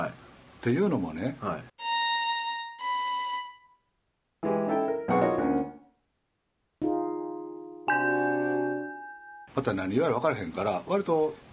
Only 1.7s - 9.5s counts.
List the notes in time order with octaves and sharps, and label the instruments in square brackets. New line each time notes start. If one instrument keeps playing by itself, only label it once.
[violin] A#5
B5
[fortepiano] E3 G#3 G4
C#4 D#4 E4 A4 E5 G5
A#4
B1 B3 C4 G#4 F#5 C#6
D#4 F4 F#4 A#4 C#5 D#5
D2 A#3 C#4
[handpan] D#4 F4 G#4
[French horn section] C3 D4 F#4 [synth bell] G#5 G6